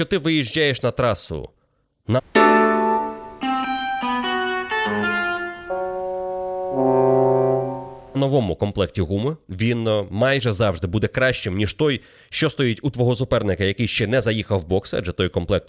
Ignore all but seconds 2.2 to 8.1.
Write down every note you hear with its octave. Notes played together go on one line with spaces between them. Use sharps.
A3 D4 F#4 G4 A4 B4
C4
G5
B3
F#4
A4
G#2
F4
F#3
C3